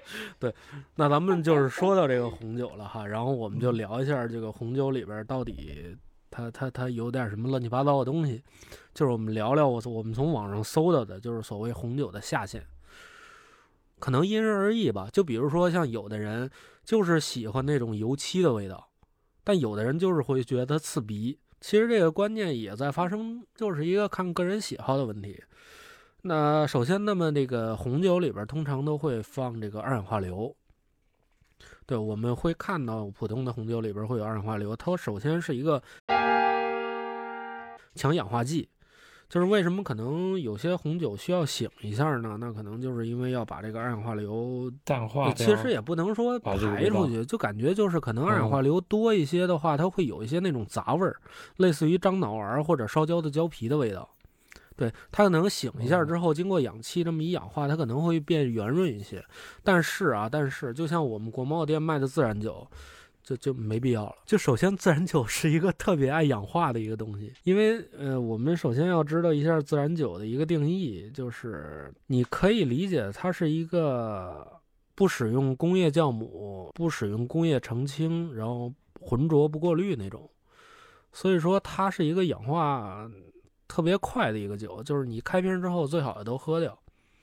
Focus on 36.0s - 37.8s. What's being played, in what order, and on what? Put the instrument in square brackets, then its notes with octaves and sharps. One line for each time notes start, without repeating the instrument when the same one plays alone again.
[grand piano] A#3 G4 F5 G#5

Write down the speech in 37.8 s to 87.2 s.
强氧化剂。就是为什么可能有些红酒需要醒一下呢？那可能就是因为要把这个二氧化硫淡化。其实也不能说排出去，就感觉就是可能二氧化硫多一些的话，它会有一些那种杂味儿，类似于樟脑丸或者烧焦的胶皮的味道。对，它可能醒一下之后，经过氧气这么一氧化，它可能会变圆润一些。但是啊，但是就像我们国贸店卖的自然酒。就就没必要了。就首先，自然酒是一个特别爱氧化的一个东西，因为呃，我们首先要知道一下自然酒的一个定义，就是你可以理解它是一个不使用工业酵母、不使用工业澄清，然后浑浊不过滤那种。所以说，它是一个氧化特别快的一个酒，就是你开瓶之后最好也都喝掉。